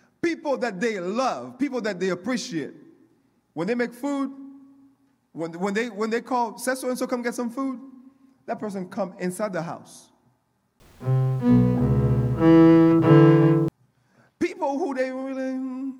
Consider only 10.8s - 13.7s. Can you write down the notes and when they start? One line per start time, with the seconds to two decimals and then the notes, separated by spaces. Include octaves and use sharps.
11.01 C3
11.43 B1 B3
11.79 C#2 B2
12.38 E3
13.02 D3 E3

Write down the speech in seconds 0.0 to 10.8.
People that they love, people that they appreciate. When they make food, when, when, they, when they call, say so and so, come get some food, that person come inside the house.